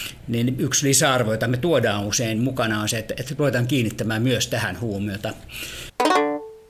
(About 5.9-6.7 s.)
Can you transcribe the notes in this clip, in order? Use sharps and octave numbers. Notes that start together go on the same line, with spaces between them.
B3
D#4
F#4
D3